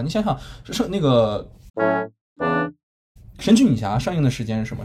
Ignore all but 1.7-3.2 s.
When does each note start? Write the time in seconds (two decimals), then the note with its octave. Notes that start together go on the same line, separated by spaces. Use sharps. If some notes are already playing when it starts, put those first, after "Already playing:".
1.77 A2 F#3 C#4
2.40 E2 C#3 E3 B3 D4